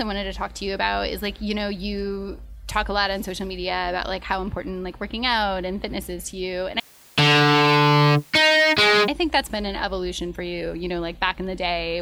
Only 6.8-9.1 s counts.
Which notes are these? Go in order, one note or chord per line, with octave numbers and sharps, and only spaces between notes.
D3
D#4
G#3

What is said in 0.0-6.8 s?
wanted to talk to you about is like you know you talk a lot on social media about like how important like working out and fitness is to you and